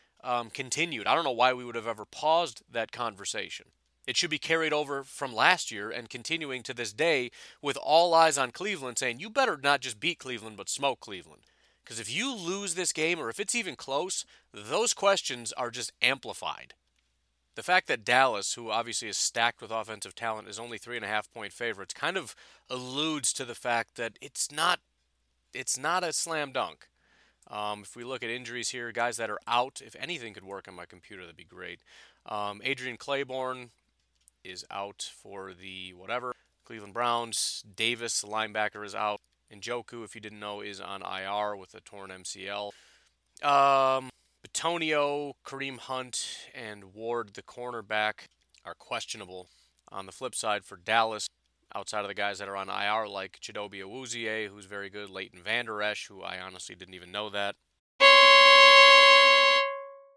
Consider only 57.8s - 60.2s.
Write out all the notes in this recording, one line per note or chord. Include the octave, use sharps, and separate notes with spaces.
C#5 C6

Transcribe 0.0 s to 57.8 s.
um, continued. I don't know why we would have ever paused that conversation. It should be carried over from last year and continuing to this day with all eyes on Cleveland saying, you better not just beat Cleveland, but smoke Cleveland. Because if you lose this game or if it's even close, those questions are just amplified. The fact that Dallas, who obviously is stacked with offensive talent, is only three and a half point favorites kind of alludes to the fact that it's not it's not a slam dunk. Um, if we look at injuries here, guys that are out, if anything could work on my computer, that'd be great. Um, Adrian Clayborn is out for the whatever. Cleveland Browns. Davis, linebacker, is out. Njoku, if you didn't know, is on IR with a torn MCL. Um, Bitonio, Kareem Hunt, and Ward, the cornerback, are questionable. On the flip side, for Dallas, outside of the guys that are on IR, like Chidobe Awuzie, who's very good, Leighton Vander Esch, who I honestly didn't even know that,